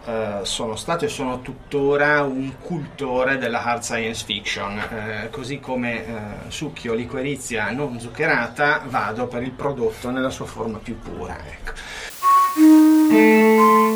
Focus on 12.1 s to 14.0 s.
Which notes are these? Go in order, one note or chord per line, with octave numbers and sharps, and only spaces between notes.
C#6
D#4
A3
C6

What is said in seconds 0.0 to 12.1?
eh, sono, stato e sono tuttora un cultore della hard science fiction, eh, così come eh, succhio liquirizia non zuccherata vado per il prodotto nella sua forma più pura. Ecco.